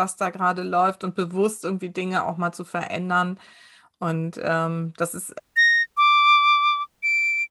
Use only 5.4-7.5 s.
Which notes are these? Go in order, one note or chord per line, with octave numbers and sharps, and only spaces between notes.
A#6
D6
D7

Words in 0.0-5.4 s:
was da gerade läuft und bewusst irgendwie Dinge auch mal zu verändern und ähm, das ist